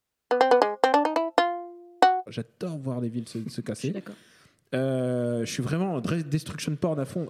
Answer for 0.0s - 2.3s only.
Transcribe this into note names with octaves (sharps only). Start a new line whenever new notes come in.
B3
C4
B3
G#3
C4
D4
D#4
E4
F4
F#4